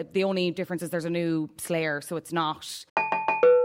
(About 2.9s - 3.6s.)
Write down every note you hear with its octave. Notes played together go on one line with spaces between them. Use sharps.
A5
A5
A5
B4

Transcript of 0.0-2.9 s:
The only difference is there's a new Slayer, so it's not.